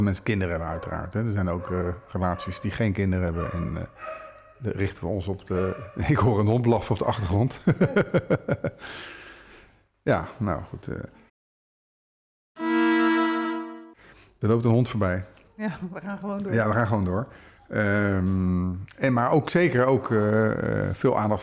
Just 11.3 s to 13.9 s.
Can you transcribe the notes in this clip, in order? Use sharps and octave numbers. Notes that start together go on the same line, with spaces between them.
A#3 E4